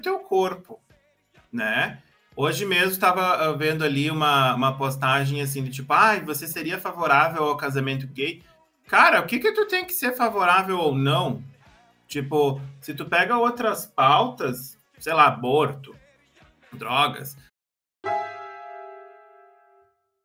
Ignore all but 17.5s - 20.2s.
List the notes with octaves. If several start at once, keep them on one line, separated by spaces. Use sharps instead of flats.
G4 G#4 E5 F5 G#5